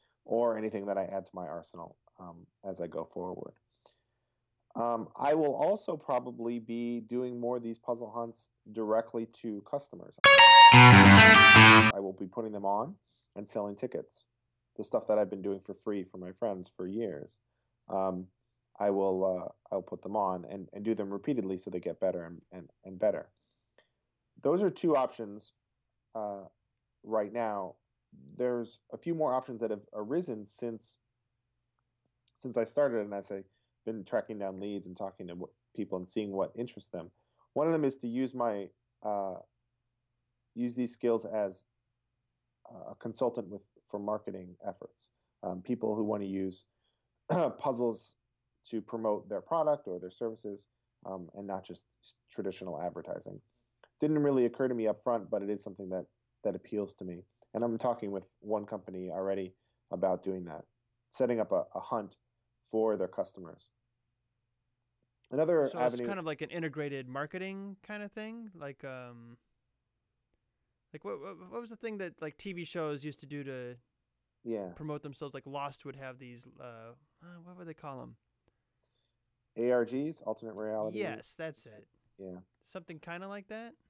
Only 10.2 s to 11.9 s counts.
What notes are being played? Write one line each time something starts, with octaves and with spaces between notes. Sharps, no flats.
C#5
A#5
B2
G2
G2
A3
G4
A2